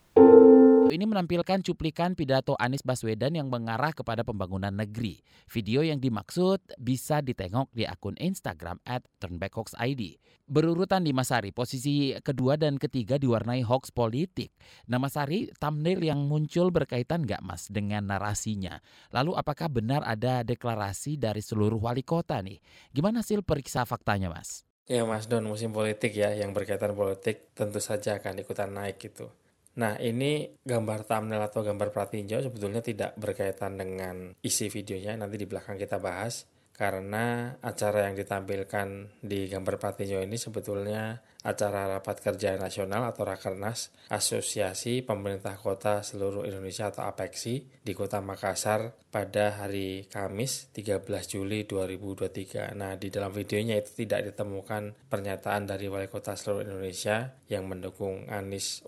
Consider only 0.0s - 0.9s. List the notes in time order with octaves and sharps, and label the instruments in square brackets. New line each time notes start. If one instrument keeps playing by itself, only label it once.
[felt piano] C4 A4 A#4